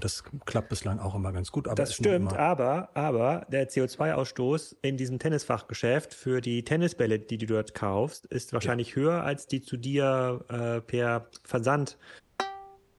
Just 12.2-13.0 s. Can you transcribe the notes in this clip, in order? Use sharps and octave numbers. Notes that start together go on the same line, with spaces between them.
G4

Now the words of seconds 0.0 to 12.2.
Das klappt bislang auch immer ganz gut. Aber das stimmt, aber, aber der CO2-Ausstoß in diesem Tennisfachgeschäft für die Tennisbälle, die du dort kaufst, ist wahrscheinlich ja. höher als die zu dir äh, per Versand